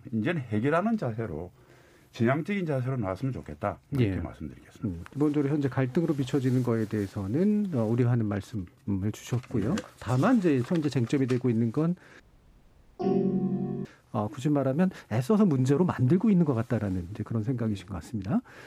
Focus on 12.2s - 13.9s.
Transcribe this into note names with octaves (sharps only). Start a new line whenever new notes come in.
C#3 F#3 G3 A#3 F4 F#4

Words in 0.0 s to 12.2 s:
이제는 해결하는 자세로 진양적인 자세로 나왔으면 좋겠다. 이렇게 예. 말씀드리겠습니다. 음, 기본적으로 현재 갈등으로 비춰지는 거에 대해서는 어, 우려하는 말씀을 주셨고요. 다만 이제 현재 쟁점이 되고 있는 건